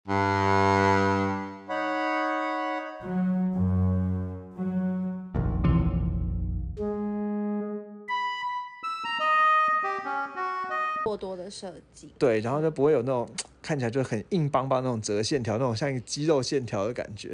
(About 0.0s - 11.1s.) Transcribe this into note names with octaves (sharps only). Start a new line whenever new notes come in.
G2
D#4 C#5 F#5 B5
F#3
F#2
F#3
F1 A#1 D#2
C#2 C3 E3
G#3
B5
E6
A#5
D#5
G4
C#4
F#4
D#5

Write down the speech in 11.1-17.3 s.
过多的设计。对，然后就不会有那种看起来就很硬邦邦那种折线条，那种像一个肌肉线条的感觉。